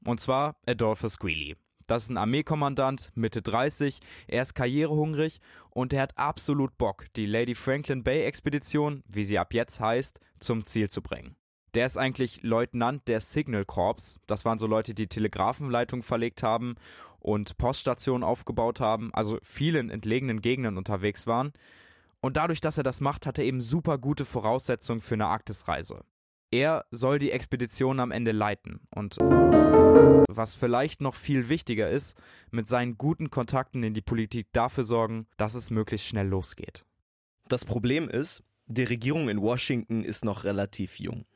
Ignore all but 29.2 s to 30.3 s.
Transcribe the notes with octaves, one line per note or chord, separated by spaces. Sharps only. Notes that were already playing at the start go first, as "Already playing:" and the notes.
Already playing: F1 C#3 A3 F4
D#2 F4
A3 D#4
F1 A4
C#3 A#4